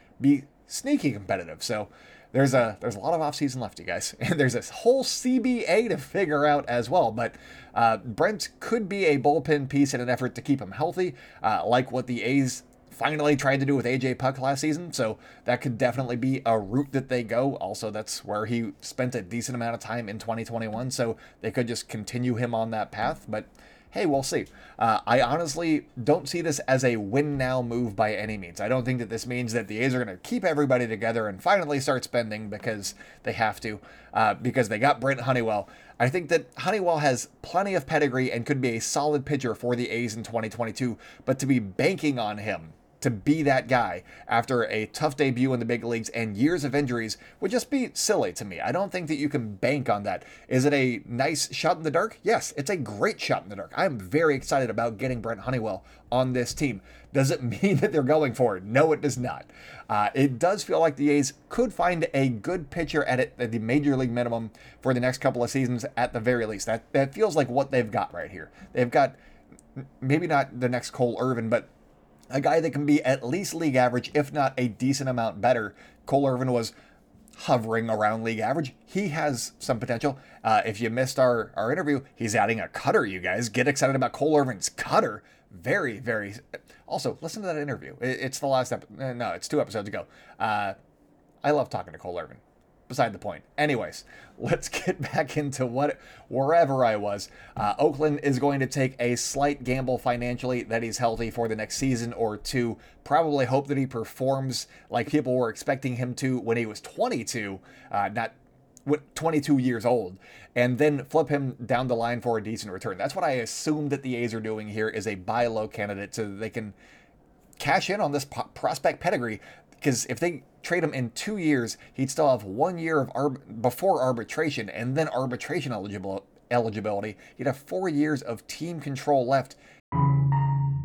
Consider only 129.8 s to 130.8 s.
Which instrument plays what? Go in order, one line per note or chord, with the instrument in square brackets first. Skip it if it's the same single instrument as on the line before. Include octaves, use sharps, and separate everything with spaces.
[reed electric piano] E2 C#3 E3 B5
A#5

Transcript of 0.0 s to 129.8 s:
be sneaky competitive. So there's a there's a lot of offseason left, you guys, and there's this whole CBA to figure out as well. But uh, Brent could be a bullpen piece in an effort to keep him healthy, uh, like what the A's finally tried to do with AJ Puk last season. So that could definitely be a route that they go. Also, that's where he spent a decent amount of time in 2021. So they could just continue him on that path. But hey, we'll see. Uh, I honestly don't see this as a win now move by any means. I don't think that this means that the A's are going to keep everybody together and finally start spending because they have to, uh, because they got Brent Honeywell. I think that Honeywell has plenty of pedigree and could be a solid pitcher for the A's in 2022, but to be banking on him to be that guy after a tough debut in the big leagues and years of injuries would just be silly to me. I don't think that you can bank on that. Is it a nice shot in the dark? Yes, it's a great shot in the dark. I am very excited about getting Brent Honeywell on this team. Does it mean that they're going for it? No, it does not. Uh, it does feel like the A's could find a good pitcher at, it, at the major league minimum for the next couple of seasons at the very least. That that feels like what they've got right here. They've got maybe not the next Cole Irvin, but a guy that can be at least league average, if not a decent amount better. Cole Irvin was hovering around league average. He has some potential. Uh, if you missed our, our interview, he's adding a cutter, you guys. Get excited about Cole Irvin's cutter. Very, very. Also, listen to that interview. it's the last episode. No, it's two episodes ago. Uh, I love talking to Cole Irvin beside the point. Anyways, let's get back into what wherever I was. Uh, Oakland is going to take a slight gamble financially that he's healthy for the next season or two. Probably hope that he performs like people were expecting him to when he was 22, uh, not 22 years old, and then flip him down the line for a decent return. That's what I assume that the A's are doing here is a buy low candidate so they can cash in on this prospect pedigree because if they trade him in two years, he'd still have one year of arb- before arbitration and then arbitration eligible eligibility. He'd have four years of team control left